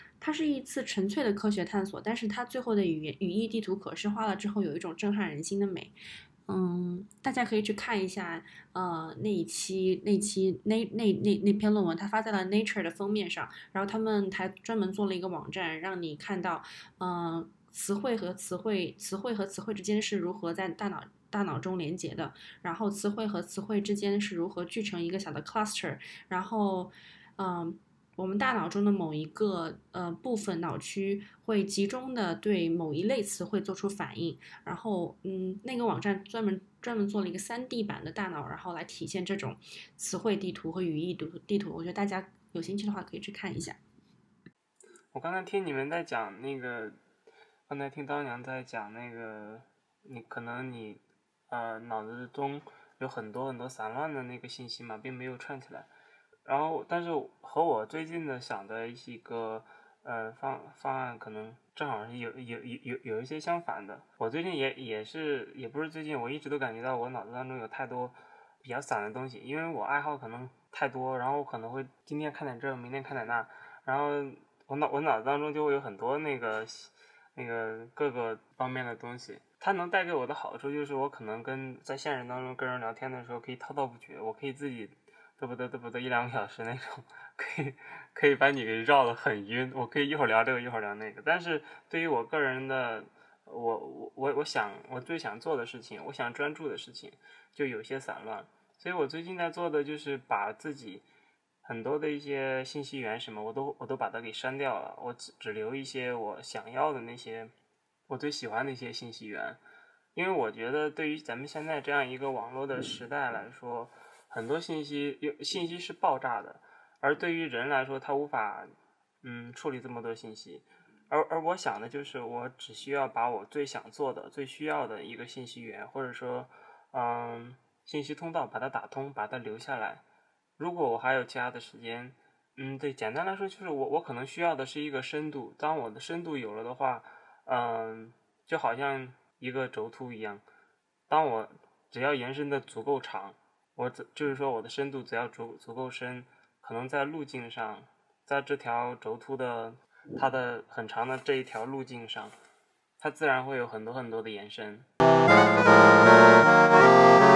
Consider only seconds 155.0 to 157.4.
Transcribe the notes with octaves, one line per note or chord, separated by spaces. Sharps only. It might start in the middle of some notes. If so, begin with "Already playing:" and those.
Already playing: C3 E3
A2 F3 G#3 F5
F#5
F5
B4
A2 F3 G#3 A#4
A#2 F#3 A3
D#3 F#3 A#3
F#4
C3 F3 A#3 G4
C#3 F#3 A3